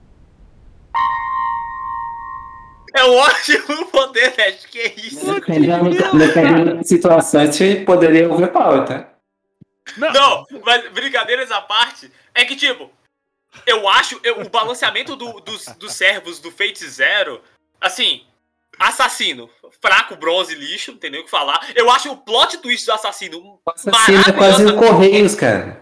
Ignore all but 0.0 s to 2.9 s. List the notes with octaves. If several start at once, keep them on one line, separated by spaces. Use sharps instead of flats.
A#5 C6 C#6 A#6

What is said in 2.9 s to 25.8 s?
É um ótimo poder, né? Que é isso? Dependendo da situação, a gente poderia ouvir pau, tá? Não, Não, mas brincadeiras à parte, é que, tipo, eu acho eu- o balanceamento do- dos, dos servos do Fate Zero, assim, assassino, fraco, bronze, lixo, não tem nem o que falar. Eu acho o plot twist do assassino O assassino é quase o Correios, cara.